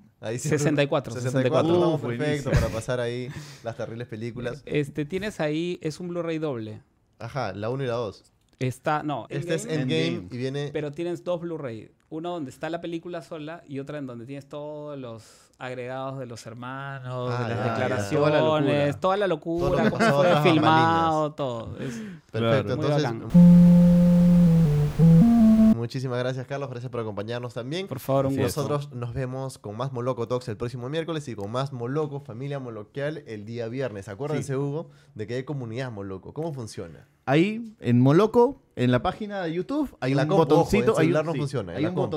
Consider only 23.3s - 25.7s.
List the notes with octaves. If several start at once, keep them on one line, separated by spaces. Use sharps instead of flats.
F3
E3
D3
D3
E3
A#3
A3
A3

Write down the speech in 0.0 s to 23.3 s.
Ahí sí, 64, 64. no, Uf, perfecto buenísimo. para pasar ahí las terribles películas. Este, tienes ahí, es un Blu-ray doble. Ajá, la 1 y la 2. Está, no, Este es Endgame, Endgame Endgame. y viene... pero tienes dos Blu-ray. Uno donde está la película sola y otra en donde tienes todos los agregados de los hermanos, Ah, de las ya, ya. declaraciones, Toda la locura. toda la Todo locura, lo que cómo pasó fue filmado, todo. Es- Perfecto. Muy entonces bacán.